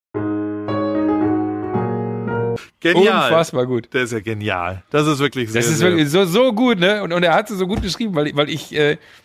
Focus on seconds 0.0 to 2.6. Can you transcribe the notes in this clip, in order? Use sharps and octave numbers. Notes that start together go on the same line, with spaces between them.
G#2 G#3
G#2 G#3 C#5
D#4
G#4
G#2 G#3 F#4
F#4
A#2 F#3 G#4
A#2 F#3 A#4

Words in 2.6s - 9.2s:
Genial. Unfassbar gut. Der ist ja genial. Das ist wirklich sehr, Das ist wirklich so, so gut, ne? Und, und er hat es so gut geschrieben, weil, weil ich, äh,